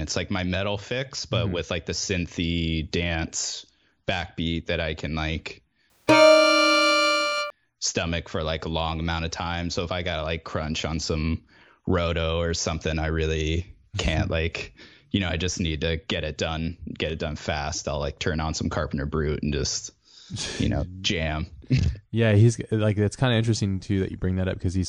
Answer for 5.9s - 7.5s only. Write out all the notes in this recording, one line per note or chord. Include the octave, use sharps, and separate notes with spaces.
D#4 D5 F6